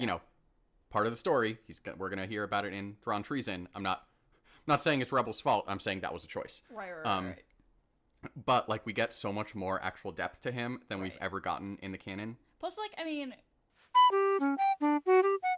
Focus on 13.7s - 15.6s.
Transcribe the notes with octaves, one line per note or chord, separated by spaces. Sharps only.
B5
G4
C#4
G5
D4
F#4
G4
F#5